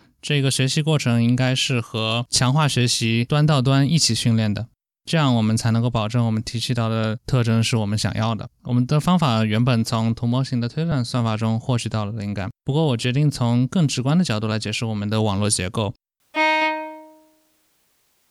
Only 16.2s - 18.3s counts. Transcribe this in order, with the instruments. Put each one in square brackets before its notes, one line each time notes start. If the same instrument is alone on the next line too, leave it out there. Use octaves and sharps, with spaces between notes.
[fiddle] D#4